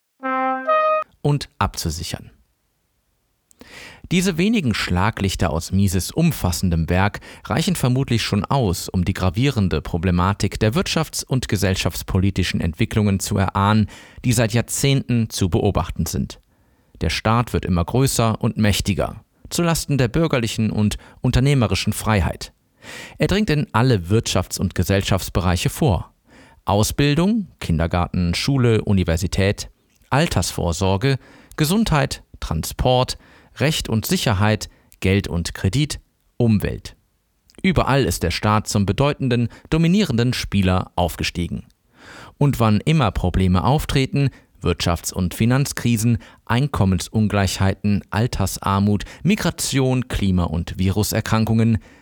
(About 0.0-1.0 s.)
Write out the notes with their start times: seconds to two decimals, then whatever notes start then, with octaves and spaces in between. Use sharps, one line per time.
0.21 C4
0.67 D#5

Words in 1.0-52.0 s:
und abzusichern. Diese wenigen Schlaglichter aus Mises umfassendem Werk reichen vermutlich schon aus, um die gravierende Problematik der wirtschafts- und gesellschaftspolitischen Entwicklungen zu erahnen, die seit Jahrzehnten zu beobachten sind. Der Staat wird immer größer und mächtiger, zulasten der bürgerlichen und unternehmerischen Freiheit. Er dringt in alle Wirtschafts- und Gesellschaftsbereiche vor. Ausbildung, Kindergarten, Schule, Universität, Altersvorsorge, Gesundheit, Transport, Recht und Sicherheit, Geld und Kredit, Umwelt. Überall ist der Staat zum bedeutenden, dominierenden Spieler aufgestiegen. Und wann immer Probleme auftreten, Wirtschafts- und Finanzkrisen, Einkommensungleichheiten, Altersarmut, Migration, Klima- und Viruserkrankungen,